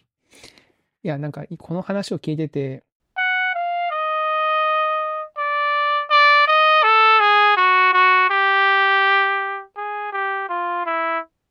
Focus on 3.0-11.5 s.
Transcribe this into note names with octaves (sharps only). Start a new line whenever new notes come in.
F#5
F5
D#5
D5
D5
D#5
A4
G#4
F#4
F#4
G4
G#4
G4
F4
E4